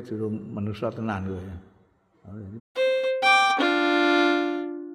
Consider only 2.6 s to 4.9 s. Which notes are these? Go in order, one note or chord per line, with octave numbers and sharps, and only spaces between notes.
C5
G5 D6
D4 F4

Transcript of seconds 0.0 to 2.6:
durung manusa tenan kowe. Ini